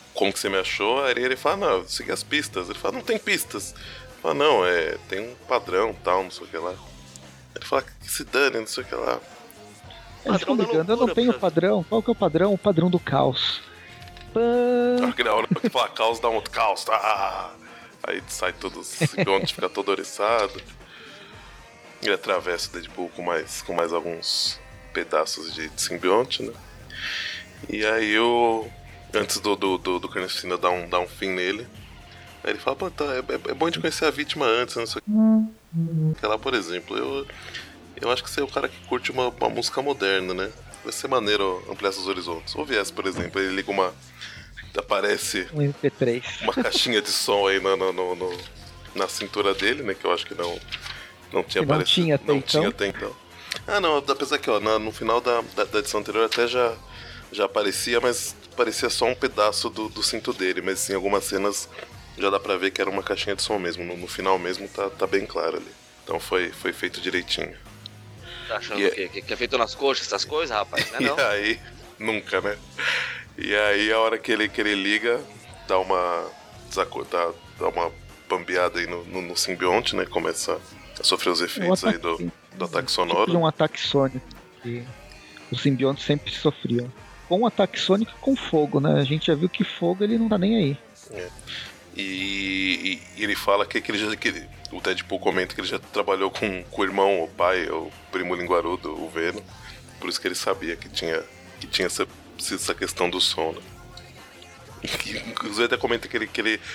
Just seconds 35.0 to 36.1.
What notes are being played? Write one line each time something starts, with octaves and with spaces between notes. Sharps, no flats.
G#3
A3
E3
D#3